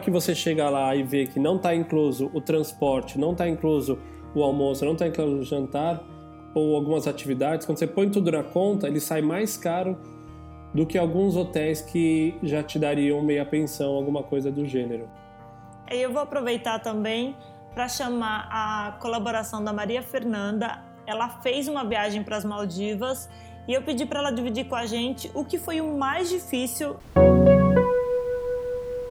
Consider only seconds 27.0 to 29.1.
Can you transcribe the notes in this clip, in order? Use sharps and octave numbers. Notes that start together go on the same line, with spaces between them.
E2 C#3 F#3 B3 C#5
C#5
B4